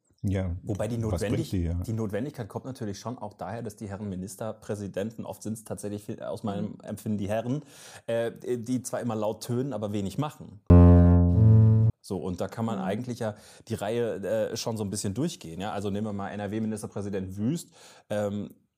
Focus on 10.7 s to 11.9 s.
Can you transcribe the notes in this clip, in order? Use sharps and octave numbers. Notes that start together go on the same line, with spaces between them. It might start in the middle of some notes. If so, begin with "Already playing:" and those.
Already playing: F2
A2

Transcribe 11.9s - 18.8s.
So, und da kann man eigentlich ja die Reihe äh, schon so ein bisschen durchgehen. Ja? Also nehmen wir mal NRW-Ministerpräsident Wüst. Ähm,